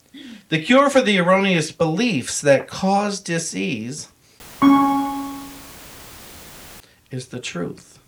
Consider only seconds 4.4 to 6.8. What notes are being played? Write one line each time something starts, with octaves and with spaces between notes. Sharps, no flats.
C#4 C#6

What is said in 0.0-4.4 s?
The cure for the erroneous beliefs that cause disease